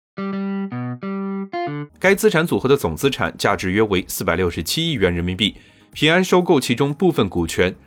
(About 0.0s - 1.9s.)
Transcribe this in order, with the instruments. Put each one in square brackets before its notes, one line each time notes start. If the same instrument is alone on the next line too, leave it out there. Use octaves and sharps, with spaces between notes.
[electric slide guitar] G3
G3
B2
G3
F4
D3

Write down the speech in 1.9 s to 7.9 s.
该资产组合的总资产价值约为四百六十七亿元人民币。平安收购其中部分股权。